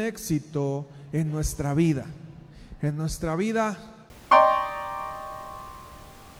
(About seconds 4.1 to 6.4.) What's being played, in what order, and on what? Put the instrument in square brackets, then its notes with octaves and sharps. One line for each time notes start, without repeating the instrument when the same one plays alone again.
[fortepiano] D5 D#5 G5 A#5 C6 C#6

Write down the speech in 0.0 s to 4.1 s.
éxito en nuestra vida, en nuestra vida